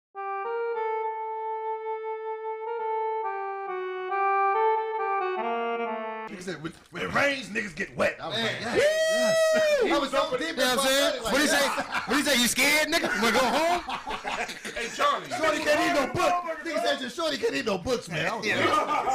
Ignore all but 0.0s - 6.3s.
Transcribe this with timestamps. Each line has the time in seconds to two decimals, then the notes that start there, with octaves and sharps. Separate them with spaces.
0.16 G4
0.45 A#4
0.75 A4
1.04 A4
2.67 A#4
2.79 A4
3.24 G4
3.68 F#4
4.11 G4
4.54 A4
4.77 A4
4.93 A4
4.99 G4
5.20 F#4
5.37 A3
5.42 A#3
5.77 A#3
5.86 A3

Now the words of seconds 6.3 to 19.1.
He said, when, when it rains, niggas get wet. I was like, yes, yes. I was so deep you know what I'm saying? like, What he say? What he say? You scared, nigga? You wanna go home? Hey, Charlie. Shorty can't eat no book. Nigga said, your shorty can't eat no books, man. I was like,